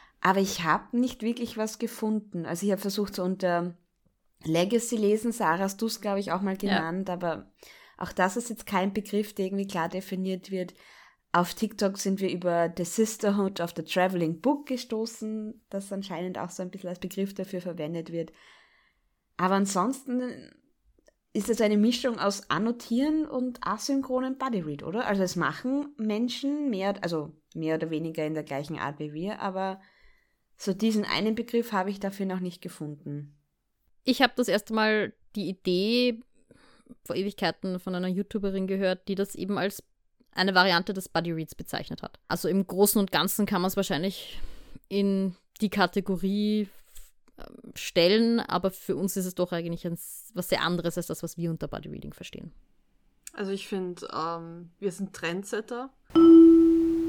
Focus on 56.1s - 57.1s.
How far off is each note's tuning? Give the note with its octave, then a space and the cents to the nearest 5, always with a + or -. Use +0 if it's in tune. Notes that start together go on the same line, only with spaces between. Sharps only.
E4 +0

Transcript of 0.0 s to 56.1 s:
Aber ich habe nicht wirklich was gefunden. Also ich habe versucht, so unter Legacy lesen, Sarah hast du es, glaube ich, auch mal genannt, ja. aber auch das ist jetzt kein Begriff, der irgendwie klar definiert wird. Auf TikTok sind wir über The Sisterhood of the Traveling Book gestoßen, das anscheinend auch so ein bisschen als Begriff dafür verwendet wird. Aber ansonsten ist es eine Mischung aus Annotieren und asynchronen Bodyread, oder? Also es machen Menschen mehr, also mehr oder weniger in der gleichen Art wie wir, aber so diesen einen Begriff habe ich dafür noch nicht gefunden. Ich habe das erste Mal die Idee vor Ewigkeiten von einer YouTuberin gehört, die das eben als eine Variante des Bodyreads bezeichnet hat. Also im Großen und Ganzen kann man es wahrscheinlich in die Kategorie stellen, aber für uns ist es doch eigentlich ein, was sehr anderes als das, was wir unter Bodyreading verstehen. Also ich finde, ähm, wir sind Trendsetter